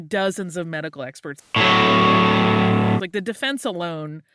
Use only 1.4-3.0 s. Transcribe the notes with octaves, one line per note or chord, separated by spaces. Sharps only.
A2 F#3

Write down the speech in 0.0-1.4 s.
dozens of medical experts.